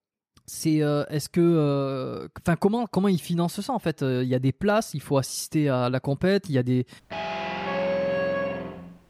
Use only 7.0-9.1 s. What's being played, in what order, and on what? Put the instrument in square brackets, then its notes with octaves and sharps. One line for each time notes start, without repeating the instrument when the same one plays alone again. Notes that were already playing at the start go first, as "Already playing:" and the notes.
[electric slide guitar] F2 G3 G#5 [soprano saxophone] E5
[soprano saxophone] C#5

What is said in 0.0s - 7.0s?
c'est est-ce que enfin comment comment ils financent ça en fait? Il y a des places, il faut assister à la compète, il y a des